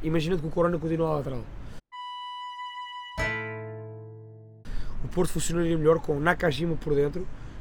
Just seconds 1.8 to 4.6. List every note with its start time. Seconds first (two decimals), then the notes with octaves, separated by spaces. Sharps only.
1.93 B5
3.18 A2 D#3 A3 E4 F4